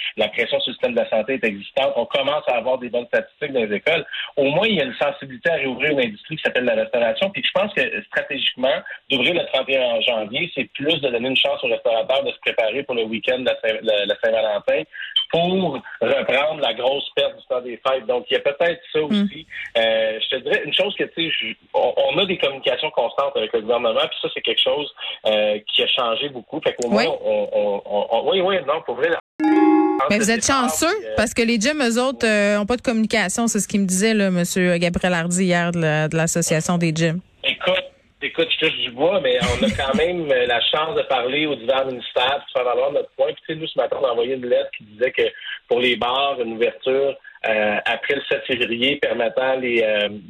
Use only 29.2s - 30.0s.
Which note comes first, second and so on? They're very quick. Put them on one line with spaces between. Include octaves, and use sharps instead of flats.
D#4 G#5 E4 F#4 G4